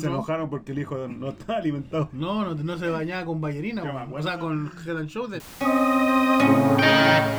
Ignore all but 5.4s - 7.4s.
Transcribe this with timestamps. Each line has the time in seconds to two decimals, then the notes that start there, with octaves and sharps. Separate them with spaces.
5.61 C4 C#4 D#5 D#6
6.40 A2 C#3 C#4
6.79 D#5 G5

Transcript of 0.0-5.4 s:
se enojaron porque el hijo no estaba alimentado. No, no, no se bañaba con ballerina, Yo me o sea, con Head and Shoulder.